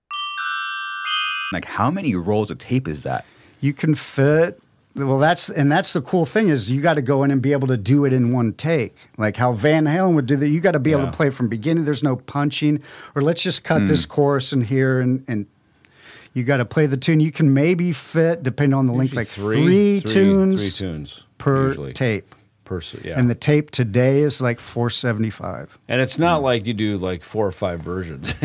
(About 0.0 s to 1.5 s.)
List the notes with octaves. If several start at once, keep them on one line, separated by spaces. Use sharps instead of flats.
D6 G7
E6 F#6 G6
D#6 C7 D#7 F#7 G7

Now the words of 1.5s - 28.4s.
Like how many rolls of tape is that? you can fit well that's and that's the cool thing is you got to go in and be able to do it in one take like how van halen would do that you got to be able to play from beginning there's no punching or let's just cut Hmm. this chorus in here and and you got to play the tune you can maybe fit depending on the length like three, tunes three tunes per usually. tape Per, yeah. and the tape today is like 475 And it's not like you do like four or five versions.